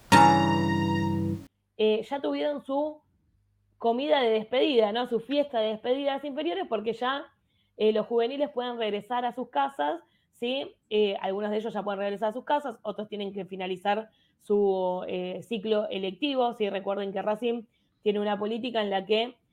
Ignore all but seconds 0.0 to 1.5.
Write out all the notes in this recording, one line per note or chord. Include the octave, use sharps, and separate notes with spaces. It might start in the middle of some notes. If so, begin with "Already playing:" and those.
G2 C#3 E3 C#4 A5 A#5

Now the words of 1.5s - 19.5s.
eh, ya tuvieron su comida de despedida, ¿no? Su fiesta de despedida de las inferiores, porque ya eh, los juveniles pueden regresar a sus casas ¿sí? Eh, algunos de ellos ya pueden regresar a sus casas, otros tienen que finalizar su ciclo electivo. ¿sí? Recuerden que Racing tiene una política en la que